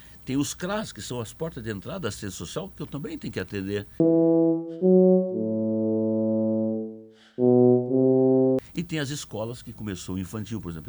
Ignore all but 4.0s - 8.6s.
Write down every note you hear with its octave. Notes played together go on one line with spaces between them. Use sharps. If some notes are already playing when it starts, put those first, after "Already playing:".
Already playing: E3
F#3
A2
B2
C3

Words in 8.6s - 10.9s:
E tem as escolas que começou o infantil, por exemplo.